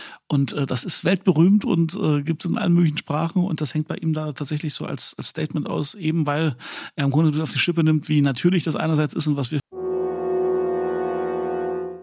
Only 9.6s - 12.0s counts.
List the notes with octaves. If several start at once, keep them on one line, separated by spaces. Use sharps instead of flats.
E2 F3 A#3 F#4